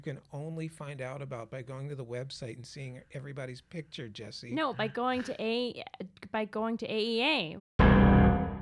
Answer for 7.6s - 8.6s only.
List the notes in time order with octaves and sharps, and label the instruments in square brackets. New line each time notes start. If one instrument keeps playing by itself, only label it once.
[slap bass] E1 C2 G2